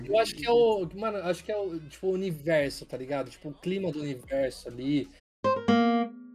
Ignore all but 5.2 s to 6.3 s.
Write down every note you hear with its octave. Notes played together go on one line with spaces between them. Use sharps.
C5
A#4
A#3